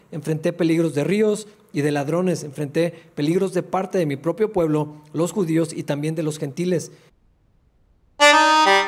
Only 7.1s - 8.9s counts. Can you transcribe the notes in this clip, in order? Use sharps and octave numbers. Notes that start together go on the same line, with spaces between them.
D4
D#4
G3